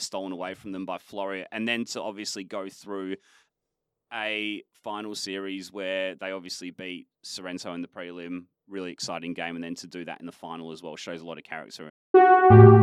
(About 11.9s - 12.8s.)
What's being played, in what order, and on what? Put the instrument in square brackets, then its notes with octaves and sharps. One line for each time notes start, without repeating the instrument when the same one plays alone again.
[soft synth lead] F#4
[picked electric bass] A2 [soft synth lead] G4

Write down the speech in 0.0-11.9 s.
stolen away from them by Floreat, and then to obviously go through a final series where they obviously beat Sorrento in the prelim, really exciting game, and then to do that in the final as well shows a lot of character.